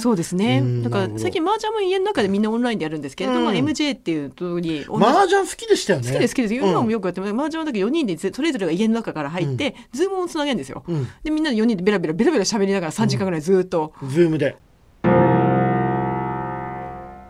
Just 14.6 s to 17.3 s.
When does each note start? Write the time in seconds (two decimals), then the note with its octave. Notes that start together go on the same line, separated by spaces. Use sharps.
15.04 C2 F3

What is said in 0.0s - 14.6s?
そうですねうん。だから最近麻雀も家の中でみんなオンラインでやるんですけれども、うん MJ っていうところに同じ麻雀好きでしたよね。好きです好きです。今もよよくやってます。麻雀の時4人でぜそれぞれが家の中から入って、ズームをつなげるんですよ。うんでみんなで4人でベラベラベラベラ喋りながら3時間ぐらいずっと、ズームで。